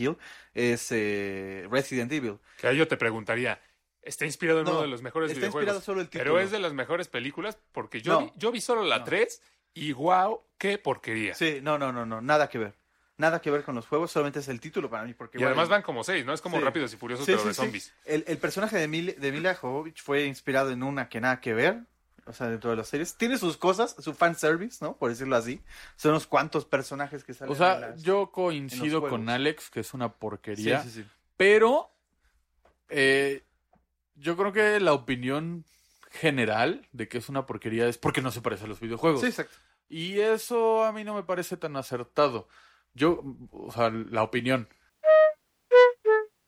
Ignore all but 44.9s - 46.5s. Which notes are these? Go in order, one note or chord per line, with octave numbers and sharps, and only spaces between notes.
D#5
B4
A4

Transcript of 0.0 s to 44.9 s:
Hill, es eh, Resident Evil. Que ahí yo te preguntaría, ¿está inspirado en No, uno de los mejores está videojuegos? inspirado solo el título. Pero es de las mejores películas porque yo, No. vi, yo vi solo la No. 3 y wow, qué porquería. Sí, no, no, no, no, nada que ver. Nada que ver con los juegos, solamente es el título para mí. Porque y además van como seis, ¿no? Es como Sí. Rápidos y Furiosos, Sí, pero sí, de sí. zombies. El, el personaje de, Mil- de Mila Jovovich fue inspirado en una que nada que ver. O sea, dentro de las series. Tiene sus cosas, su fanservice, ¿no? Por decirlo así. Son unos cuantos personajes que salen O sea, las- yo coincido con. Alex que es una porquería. Sí, sí, sí. Pero eh, yo creo que la opinión general de que es una porquería es porque no se parece a los videojuegos. Sí, exacto. Y eso a mí no me parece tan acertado. Yo, o sea, la opinión.